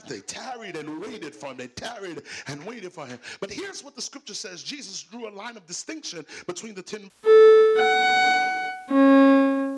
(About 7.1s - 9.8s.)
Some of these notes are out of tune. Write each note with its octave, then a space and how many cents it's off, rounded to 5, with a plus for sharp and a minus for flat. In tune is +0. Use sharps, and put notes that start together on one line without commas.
A4 -10
F#5 +15
C#4 -30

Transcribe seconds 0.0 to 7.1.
They tarried and waited for him. They tarried and waited for him. But here's what the scripture says Jesus drew a line of distinction between the ten